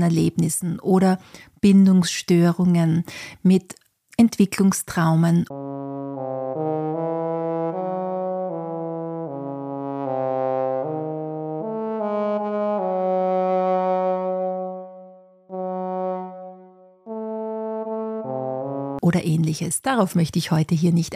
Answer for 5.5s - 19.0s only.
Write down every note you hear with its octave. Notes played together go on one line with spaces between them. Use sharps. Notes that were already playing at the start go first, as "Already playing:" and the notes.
Already playing: C#3
C3
D#3
E3
F#3
E3
C#3
C3
D#3
A3
G#3
G#3
F#3
F#3
A3
A3
C3
C#3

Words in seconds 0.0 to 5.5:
Erlebnissen oder Bindungsstörungen, mit Entwicklungstraumen